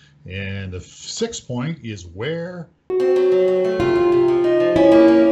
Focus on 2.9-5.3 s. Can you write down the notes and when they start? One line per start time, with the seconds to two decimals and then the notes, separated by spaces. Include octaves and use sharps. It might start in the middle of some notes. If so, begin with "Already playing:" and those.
Already playing: F#4
3.00 C4
3.16 F#3
3.32 F#3
3.48 F#3
3.65 A3
3.80 C3 F4
3.95 C3
4.12 C3
4.28 F3
4.44 D#4
4.60 F3
4.76 C#4 E4
4.92 A#3
5.08 C#4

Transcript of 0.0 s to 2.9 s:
And the sixth point is wear